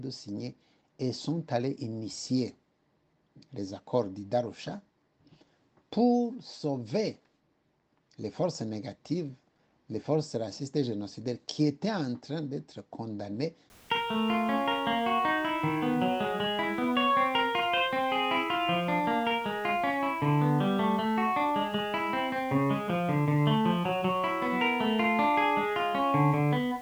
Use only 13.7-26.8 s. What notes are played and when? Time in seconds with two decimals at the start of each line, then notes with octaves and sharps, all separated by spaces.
13.91 A#4
14.10 A3
14.30 F4
14.49 C#4
14.68 A#4
14.87 A#3
15.06 F#4
15.25 D#4
15.45 E4
15.63 D#3
15.82 B3
16.02 F#3
16.20 G#3
16.40 G#3
16.59 E4
16.78 B3
16.97 C#5
17.17 C4
17.35 A#4
17.55 F4
17.73 C5
17.93 C4
18.12 G#4
18.31 E4
18.50 F4
18.69 F3
18.88 D4
19.07 A#3
19.27 A#4
19.46 G#3
19.65 F4
19.84 C#4
20.03 E4
20.22 D3
20.41 B3
20.60 G3
20.79 A3
20.99 A3
21.18 F#4
21.36 D4
21.56 G#3
21.74 G#3
21.94 E4
22.13 C4
22.32 C4
22.51 C#3
22.70 G#3
22.90 F3
23.09 D3
23.28 D3
23.47 A3
23.65 F3
23.85 F#3
24.04 F#3
24.24 E4
24.42 B3
24.61 A#4
24.80 A3
24.99 F4
25.19 D4
25.37 G#4
25.57 G#3
25.76 F4
25.95 C#4
26.14 D3
26.34 D3
26.53 B3